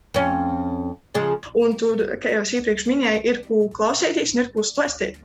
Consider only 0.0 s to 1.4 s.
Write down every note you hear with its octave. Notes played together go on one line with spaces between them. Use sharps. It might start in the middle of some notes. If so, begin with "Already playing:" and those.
F2 C#4
C#3 F3 G#3